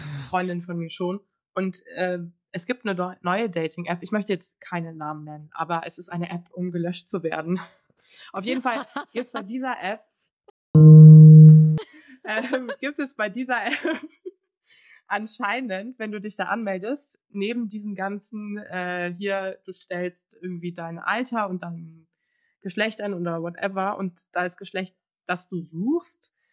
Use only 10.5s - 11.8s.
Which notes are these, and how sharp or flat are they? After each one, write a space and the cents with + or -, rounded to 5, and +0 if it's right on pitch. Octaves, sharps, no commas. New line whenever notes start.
D#3 +0